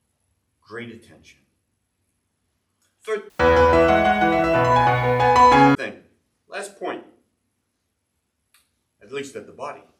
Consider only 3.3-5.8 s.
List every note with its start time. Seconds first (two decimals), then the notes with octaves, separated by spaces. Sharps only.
3.39 E2 B4
3.56 E2 B4
3.73 E3 E5
3.88 G#3 F#5
4.05 G#3 F#5
4.21 E3 F#5
4.32 E5
4.38 E3
4.44 E5
4.54 B2 B4
4.65 B5
4.70 B3
4.76 G#5
4.87 B2 F#5
5.03 B3
5.20 B3 G#5
5.36 B3 B5
5.52 C#3 G#5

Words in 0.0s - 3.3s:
great attention. Third